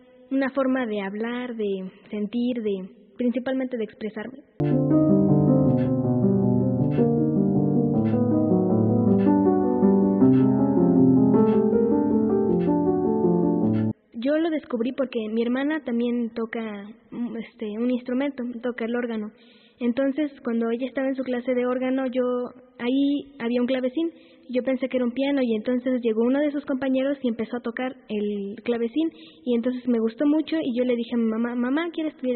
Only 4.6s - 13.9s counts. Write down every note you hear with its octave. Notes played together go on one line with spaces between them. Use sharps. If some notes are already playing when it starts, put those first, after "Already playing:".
Already playing: D3 F4
C4
D#4
G3
D3
C4
B2
C4
B2
G3
B2
C4
D3
A#3
D#4
G3
D3
A#3
A2
B3
D#4
F#3
A2
B3
G3
D4
F#4
B3
G3
D4
C3
G#3
C#4
F3
C3
G#3
A3
G4
A#4
D4
A3
G4
F3
D4
F#4
A3
F3
D4
A2